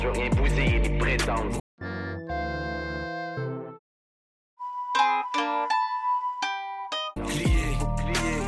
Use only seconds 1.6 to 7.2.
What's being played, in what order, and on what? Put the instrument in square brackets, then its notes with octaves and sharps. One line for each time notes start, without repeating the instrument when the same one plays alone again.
[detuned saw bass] F#2 [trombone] E3 [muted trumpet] A#3 [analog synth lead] A6
[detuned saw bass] D2 [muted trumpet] C5 [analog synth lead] F5
[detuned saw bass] C3 [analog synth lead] A4
[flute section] B5
[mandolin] C4 G#4
A#3 D4
A5
G4
D#5